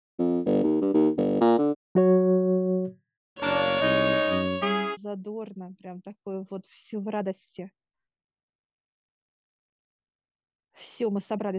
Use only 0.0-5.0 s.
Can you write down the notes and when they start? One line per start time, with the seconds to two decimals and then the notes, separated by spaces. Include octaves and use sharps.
0.19 F2
0.46 G1
0.63 D#2
0.81 G2
0.94 D#2
1.17 G1
1.41 A#2
1.58 D3
1.95 F#3 F#4 C#5
3.42 F#1 A#3 D4 C#5
3.81 C2 G#3 D#4
4.29 F#2
4.62 G3 C#4 E4 G#4